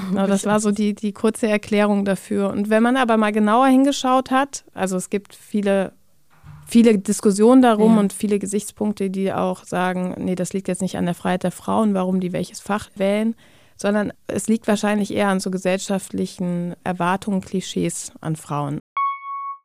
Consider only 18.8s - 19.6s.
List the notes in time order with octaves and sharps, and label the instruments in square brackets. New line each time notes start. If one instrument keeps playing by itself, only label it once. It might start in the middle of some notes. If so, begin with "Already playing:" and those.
[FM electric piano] C#6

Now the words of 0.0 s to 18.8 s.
Genau, das war so die, die kurze Erklärung dafür. Und wenn man aber mal genauer hingeschaut hat, also es gibt viele, viele Diskussionen darum Ja. und viele Gesichtspunkte, die auch sagen, nee, das liegt jetzt nicht an der Freiheit der Frauen, warum die welches Fach wählen, sondern es liegt wahrscheinlich eher an so gesellschaftlichen Erwartungen, Klischees an Frauen.